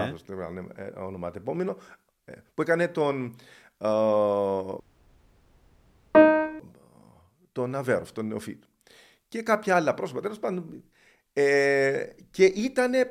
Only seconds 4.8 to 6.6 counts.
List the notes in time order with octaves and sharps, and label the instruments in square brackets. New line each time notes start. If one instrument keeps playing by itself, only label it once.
[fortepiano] D#4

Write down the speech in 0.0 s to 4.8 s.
λάθος το ε, ονοματεπόμενο, ε, που έκανε τον, ε,